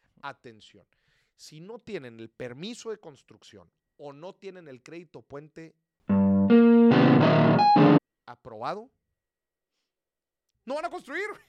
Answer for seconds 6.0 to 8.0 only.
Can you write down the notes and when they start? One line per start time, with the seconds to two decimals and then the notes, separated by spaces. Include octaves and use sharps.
6.09 G2
6.50 A#3
6.91 A#2 C#3 E3 B3 G4
7.19 A#2 D#3 F#3 B4 D#5 E5
7.59 G#5
7.76 D3 D#3 F3 A3 D4 G#4